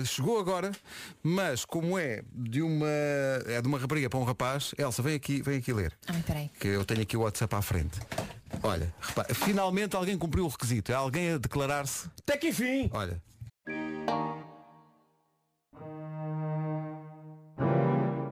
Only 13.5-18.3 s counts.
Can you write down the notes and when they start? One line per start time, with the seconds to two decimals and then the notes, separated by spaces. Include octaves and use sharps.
13.67 D#2 D#4 G4 G#6 D7
14.08 D#3 A#3 D4 G#5 A#5 C#6
15.75 D#3
17.58 C#3 E3 F3 G3 A#3